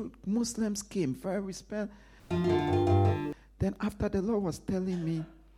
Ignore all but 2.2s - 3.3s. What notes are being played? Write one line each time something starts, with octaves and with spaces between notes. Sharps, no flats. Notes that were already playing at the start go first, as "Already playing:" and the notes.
F3 F4
F4
D3
F4
G2
F4
G2 F4
D3